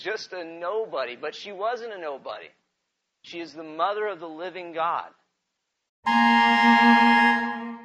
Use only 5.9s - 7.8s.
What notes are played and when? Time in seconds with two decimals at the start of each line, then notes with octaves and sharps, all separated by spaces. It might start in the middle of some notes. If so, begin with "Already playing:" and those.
6.06 A#3 G#5 A#5 C6